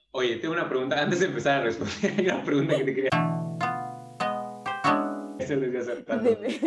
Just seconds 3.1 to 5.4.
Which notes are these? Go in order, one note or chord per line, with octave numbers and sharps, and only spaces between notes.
B2 D3 E3 A3
B3 F4
G#3 B3 D#5
G4 C5
G#3 B3 C#4 D4 E4 F#4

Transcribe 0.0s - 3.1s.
Oye, tengo una pregunta, antes de empezar a responder, hay una pregunta que te quería